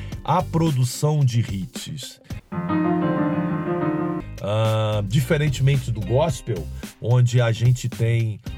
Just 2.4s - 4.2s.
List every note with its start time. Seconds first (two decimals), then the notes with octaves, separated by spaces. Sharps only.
2.52 F2
2.68 F2 D#4
2.84 F2 F4
3.01 D3 C4
3.17 F2 D4
3.32 F2
3.49 F2
3.66 F3
3.81 D3 D#4
3.97 F3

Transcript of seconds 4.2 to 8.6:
Uh, diferentemente do gospel, onde a gente tem